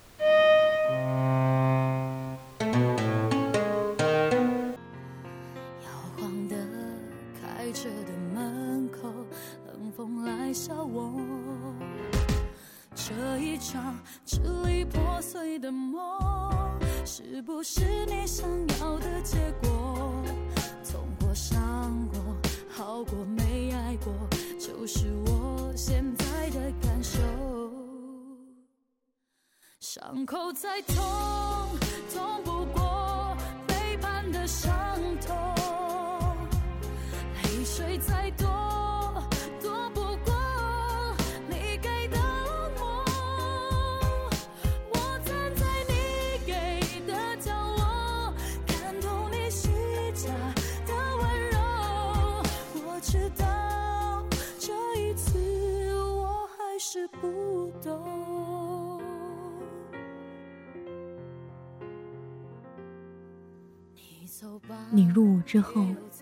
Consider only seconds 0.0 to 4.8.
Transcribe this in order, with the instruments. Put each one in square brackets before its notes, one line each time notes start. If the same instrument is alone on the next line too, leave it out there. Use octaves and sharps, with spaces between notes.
[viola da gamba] D#5
C3
[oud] A3
B2
A2
C#4
G#3
D#3
B3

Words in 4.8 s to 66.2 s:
摇晃的开着的门口，冷风来笑我。这一场支离破碎的梦，是不是你想要的结果？痛过伤过，好过没爱过，就是我现伤口再，痛入伍之后，